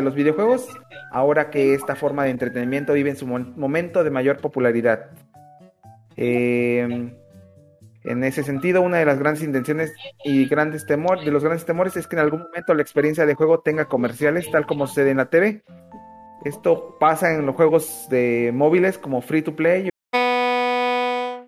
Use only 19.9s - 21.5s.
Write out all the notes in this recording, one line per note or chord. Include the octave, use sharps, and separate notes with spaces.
B3